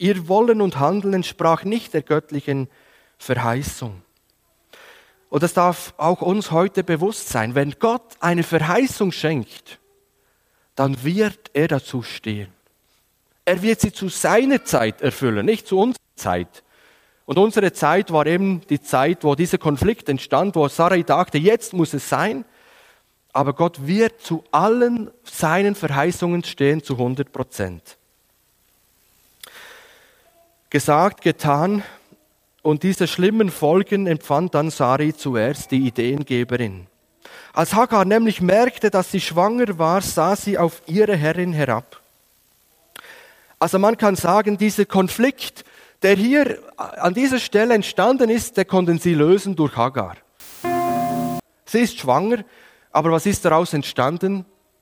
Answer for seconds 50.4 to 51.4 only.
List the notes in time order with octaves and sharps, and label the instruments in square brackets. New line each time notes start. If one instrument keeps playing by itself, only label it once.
[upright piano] C3 [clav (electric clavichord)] F4
[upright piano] E2
E2